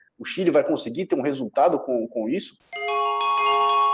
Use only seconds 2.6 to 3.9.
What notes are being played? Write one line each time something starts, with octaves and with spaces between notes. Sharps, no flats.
G#4 F5
G#5 C#6
A#5
G#5 C#6
G#4 F5 G#5 C#6
A#5
G#5 C#6
G#5 C#6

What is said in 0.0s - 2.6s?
O Chile vai conseguir ter um resultado com, com isso?